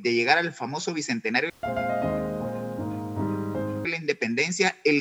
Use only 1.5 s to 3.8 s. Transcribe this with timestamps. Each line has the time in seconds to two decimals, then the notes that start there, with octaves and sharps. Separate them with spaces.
1.63 A#2 G#3 C4 F5
1.76 F5
1.89 D#5
2.02 D#2 D#3 G#3 C4 D#5
2.40 A#2 G#3 C4
2.78 G#2 D#3 A#3
3.16 G#2 D#3 G3
3.55 G#2 D#3 G#3 C4 C5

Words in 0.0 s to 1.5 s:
llegar al famoso Bicentenario